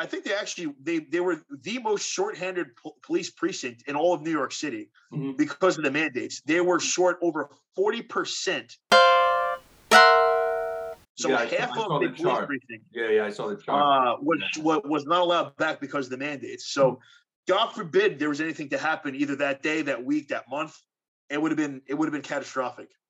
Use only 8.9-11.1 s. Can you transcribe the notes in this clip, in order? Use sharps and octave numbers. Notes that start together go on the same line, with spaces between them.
C5 D5 F5
A#4 E5 F#5 C6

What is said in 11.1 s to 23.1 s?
So Yeah, half saw of the the police chart. precinct Yeah, yeah, I saw the chart. uh, was wa- was not allowed back because of the mandates. So God forbid there was anything to happen either that day, that week, that month. It would have been it would have been catastrophic.